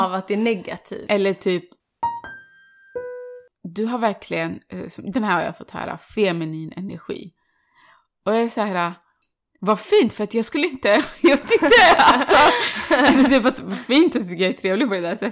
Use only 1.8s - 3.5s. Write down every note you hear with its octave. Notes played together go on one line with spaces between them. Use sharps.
A#5
G6
B4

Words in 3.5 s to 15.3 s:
du har verkligen, eh, den här har jag fått höra, feminin energi. Och jag är så här, äh, vad fint för att jag skulle inte, jag vet inte, alltså. det vad fint att jag är trevlig på det där sättet.